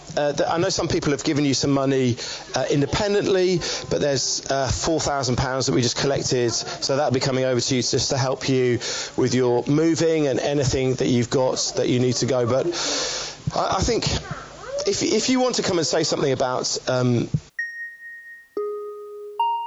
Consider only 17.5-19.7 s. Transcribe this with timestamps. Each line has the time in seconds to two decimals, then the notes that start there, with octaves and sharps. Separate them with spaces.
17.59 A#6
18.57 G#4
19.39 A#5